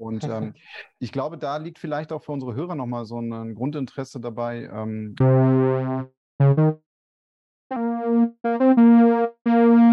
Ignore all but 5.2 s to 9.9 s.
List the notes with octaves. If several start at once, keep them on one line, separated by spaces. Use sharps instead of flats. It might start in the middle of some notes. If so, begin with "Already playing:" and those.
Already playing: C3
C#3
D#3
C4
A#3
A#3
C4
A#3
A#3